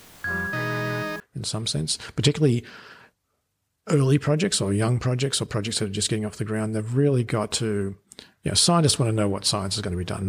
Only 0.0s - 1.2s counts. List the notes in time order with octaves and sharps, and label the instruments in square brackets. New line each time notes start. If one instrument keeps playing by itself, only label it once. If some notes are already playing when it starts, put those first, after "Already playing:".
[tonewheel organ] F2 [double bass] F3 G3 [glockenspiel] G#6
[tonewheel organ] B2 [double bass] E3 G#3 [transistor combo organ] D#4